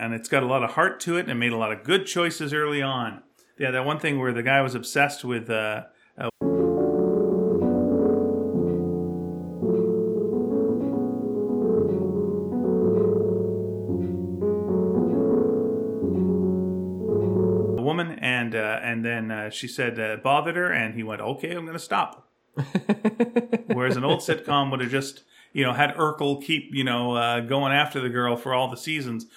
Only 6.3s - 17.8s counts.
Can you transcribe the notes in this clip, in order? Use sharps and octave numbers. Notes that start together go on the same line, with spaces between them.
F2 D3 F3 A3 C#4
C#4 F4
D4 F#4
F#3 A3
G#3
F#3 A3
F#2 F3 G#3
B3 D4
B3 D4
A3 C#4
G#3 B3
F2 D3 F3
A2 F3 F#3 A3
G#3
G#3 B3
A3 C#4
A2 F3 B3
C#4
G#3 B3
G#3
G#3
G#3 B3
F#3 A3
F#2 D3 F3 G#3
F#3
F#3
G#3
G#3
B3
F#3 A3
G#2 F3 F#3 A3
G#3
G#3
F#3
F#2 F3
G#3
F#3 A3
A2 F3 G#3 B3
A3 C#4
G#3 B3
F#2 F3 G#3
F#3
G#3
F#3
A3
G#2 F3 G#3
F#3
F#3 A3
G#3
F#3 A3